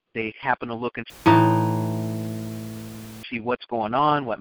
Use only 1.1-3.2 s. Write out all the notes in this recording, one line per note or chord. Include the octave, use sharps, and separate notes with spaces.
A2 E3 D#4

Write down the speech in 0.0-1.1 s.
they happen to look and